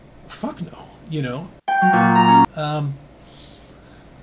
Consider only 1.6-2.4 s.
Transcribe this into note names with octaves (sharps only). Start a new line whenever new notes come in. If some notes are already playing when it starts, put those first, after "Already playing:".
G5
F#3
A#2
A#5
C#4